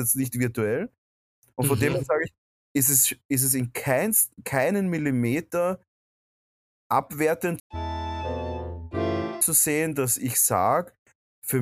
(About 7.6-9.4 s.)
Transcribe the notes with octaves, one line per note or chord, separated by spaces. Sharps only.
E2 G#3 E4 A5
F2 B2 B3
F#2 A2 C#3 E3 A3 F4 G4 E5